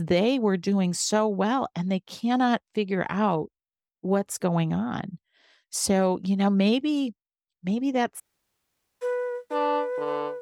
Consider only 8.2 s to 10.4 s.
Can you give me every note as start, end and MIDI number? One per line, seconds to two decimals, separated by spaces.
9.02 9.36 71
9.51 9.80 62
9.51 10.38 71
9.98 10.27 50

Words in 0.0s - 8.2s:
they were doing so well and they cannot figure out what's going on. So, you know, maybe, maybe that's